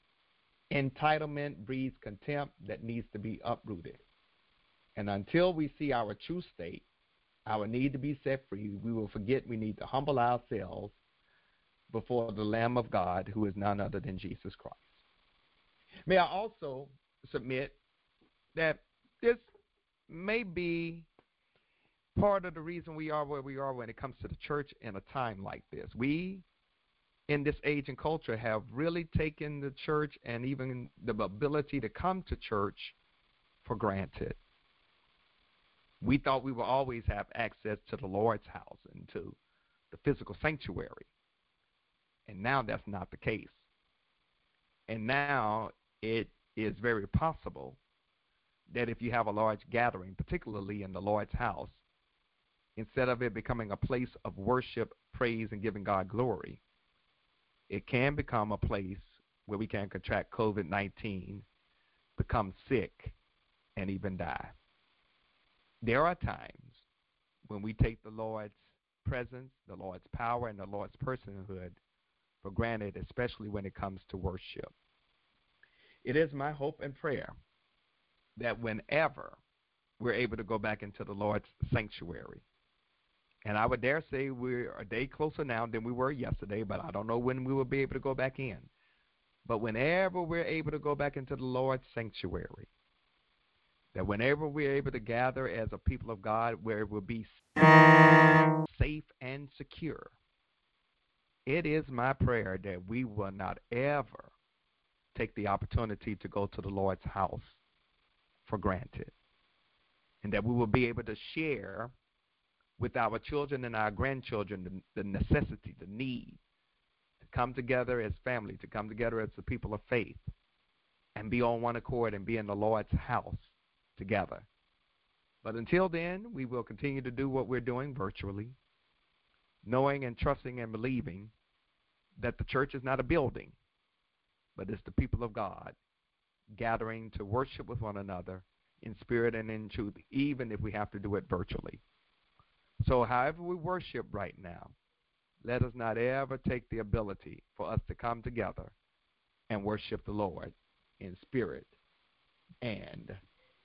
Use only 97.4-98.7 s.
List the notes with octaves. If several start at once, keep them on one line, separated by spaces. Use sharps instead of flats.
D#3 E3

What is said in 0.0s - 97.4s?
Entitlement breeds contempt that needs to be uprooted. And until we see our true state, our need to be set free, we will forget we need to humble ourselves before the Lamb of God, who is none other than Jesus Christ. May I also submit that this may be part of the reason we are where we are when it comes to the church in a time like this. We, in this age and culture, have really taken the church and even the ability to come to church for granted. We thought we would always have access to the Lord's house and to the physical sanctuary. And now that's not the case. And now it is very possible that if you have a large gathering, particularly in the Lord's house, instead of it becoming a place of worship, praise, and giving God glory, it can become a place where we can contract COVID 19, become sick, and even die. There are times when we take the Lord's presence, the Lord's power, and the Lord's personhood for granted, especially when it comes to worship. It is my hope and prayer that whenever we're able to go back into the Lord's sanctuary, and I would dare say we're a day closer now than we were yesterday, but I don't know when we will be able to go back in. But whenever we're able to go back into the Lord's sanctuary, that whenever we're able to gather as a people of God where it will be